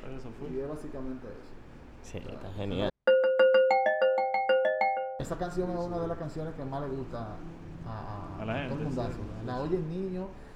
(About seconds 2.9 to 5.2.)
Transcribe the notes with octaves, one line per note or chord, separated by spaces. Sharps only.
C5
C5
C5
C5
G5
D#5
C5
G5
G5
C5
D#5
G5
C5